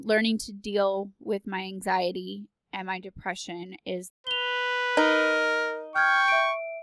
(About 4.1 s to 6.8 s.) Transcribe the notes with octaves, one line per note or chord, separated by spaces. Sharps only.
B4 F7 G7
D#4 A#4
G5 C#6 F6 G#6
E5 D7